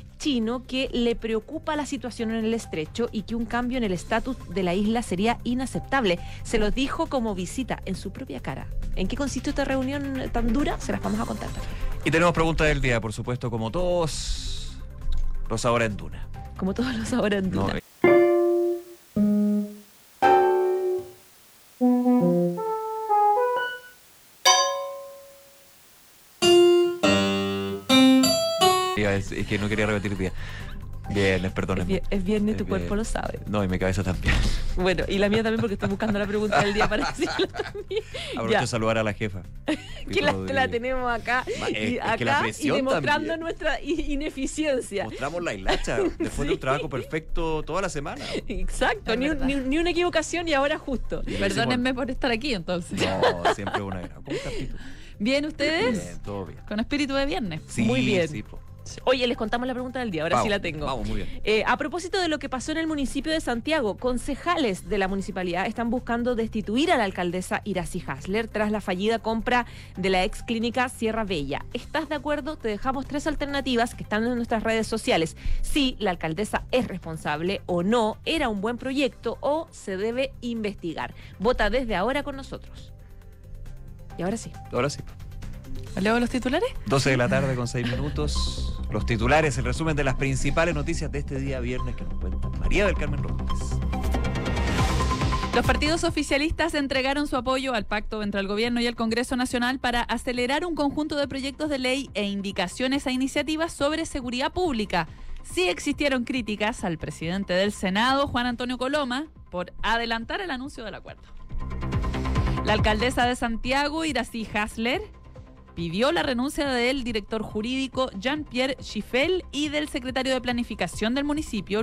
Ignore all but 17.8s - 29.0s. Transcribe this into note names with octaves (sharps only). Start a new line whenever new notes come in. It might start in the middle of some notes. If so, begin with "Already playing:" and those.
F4 D5
G#3
D3 C4 F#4 A4 G5
B3
B3
F3
A4
G#4
B4
F#6
C#5 F#5 B5 C6
F4
G2
C4
E5
F#4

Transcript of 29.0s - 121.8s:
iba a decir- es que no quería repetir día. Viernes, es, perdónenme. vier- es viernes, tu Es cuerpo lo sabe. No, y mi cabeza también. Bueno, y la mía también porque estoy buscando la pregunta del día para decirlo también. Aprovecho de saludar a la jefa. que la, tenemos acá es- y, es que la acá y demostrando también. nuestra ineficiencia. Mostramos la hilacha después de un trabajo perfecto toda la semana. Exacto, Es ni, un- verdad. ni un- ni una equivocación y ahora justo. Y Perdónenme por estar aquí entonces. No, siempre una gran. ¿Cómo estás, Pito? Bien, ¿ustedes? Bien, todo bien. Con espíritu de viernes. Sí, Muy bien. sí, po. Oye, les contamos la pregunta del día, ahora sí la tengo. Vamos, muy bien. Eh, a propósito de lo que pasó en el municipio de Santiago, concejales de la municipalidad están buscando destituir a la alcaldesa Iracy Hasler tras la fallida compra de la ex clínica Sierra Bella. ¿Estás de acuerdo? Te dejamos tres alternativas que están en nuestras redes sociales. Si la alcaldesa es responsable o no, era un buen proyecto o se debe investigar. Vota desde ahora con nosotros. Y ahora sí. Ahora sí. ¿Leo los titulares? 12 de la tarde con 6 minutos. Los titulares, el resumen de las principales noticias de este día viernes que nos cuenta María del Carmen Rodríguez. Los partidos oficialistas entregaron su apoyo al pacto entre el Gobierno y el Congreso Nacional para acelerar un conjunto de proyectos de ley e indicaciones a iniciativas sobre seguridad pública. Sí existieron críticas al presidente del Senado, Juan Antonio Coloma, por adelantar el anuncio del acuerdo. La alcaldesa de Santiago, Iracy Hasler, pidió la renuncia del director jurídico Jean-Pierre Schiffel y del secretario de Planificación del municipio,